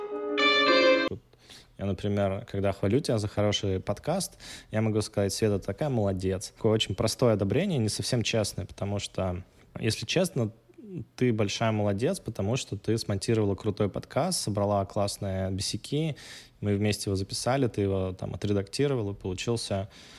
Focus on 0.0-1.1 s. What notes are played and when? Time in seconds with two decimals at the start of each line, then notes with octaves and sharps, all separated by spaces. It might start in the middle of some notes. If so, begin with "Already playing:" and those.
Already playing: G#4
0.11 D4
0.29 D4
0.39 C#4 D5
0.68 E4 C5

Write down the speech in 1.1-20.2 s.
Вот я, например, когда хвалю тебя за хороший подкаст, я могу сказать, Света, такая молодец. Такое очень простое одобрение, не совсем честное, потому что, если честно, ты большая молодец, потому что ты смонтировала крутой подкаст, собрала классные бесяки, мы вместе его записали, ты его там отредактировал, и получился